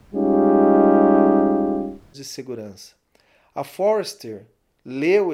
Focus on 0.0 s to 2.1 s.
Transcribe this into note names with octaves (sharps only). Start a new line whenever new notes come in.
G3 G#3 C#4 D#4 F4 G4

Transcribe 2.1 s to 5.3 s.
de segurança. A Forrester leu